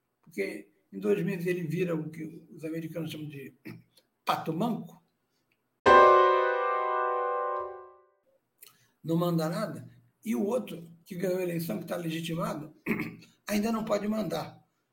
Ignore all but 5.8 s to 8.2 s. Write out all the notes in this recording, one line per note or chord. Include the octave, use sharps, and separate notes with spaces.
F#4 G4 B4 C5 D5 D#5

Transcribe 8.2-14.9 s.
não manda nada, e o outro, que ganhou a eleição, que está legitimado, ainda não pode mandar